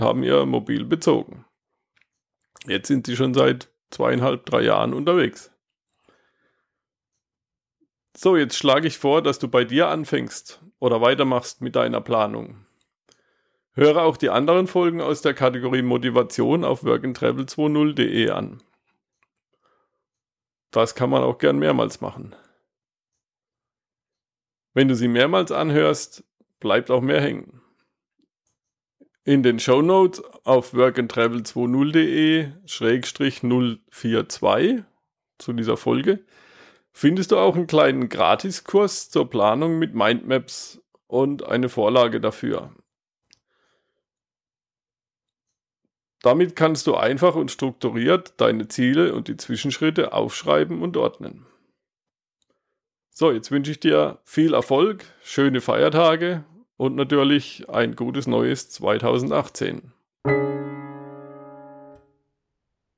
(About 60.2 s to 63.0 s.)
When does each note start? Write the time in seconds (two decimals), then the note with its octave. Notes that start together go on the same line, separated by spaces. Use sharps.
60.25 C#3 D4 G#4 B6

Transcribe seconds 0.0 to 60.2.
haben ihr Mobil bezogen. Jetzt sind sie schon seit zweieinhalb, drei Jahren unterwegs. So, jetzt schlage ich vor, dass du bei dir anfängst oder weitermachst mit deiner Planung. Höre auch die anderen Folgen aus der Kategorie Motivation auf workandtravel20.de an. Das kann man auch gern mehrmals machen. Wenn du sie mehrmals anhörst, bleibt auch mehr hängen. In den Show Notes auf workandtravel20.de 042 zu dieser Folge findest du auch einen kleinen Gratiskurs zur Planung mit Mindmaps und eine Vorlage dafür. Damit kannst du einfach und strukturiert deine Ziele und die Zwischenschritte aufschreiben und ordnen. So, jetzt wünsche ich dir viel Erfolg, schöne Feiertage und natürlich ein gutes neues 2018.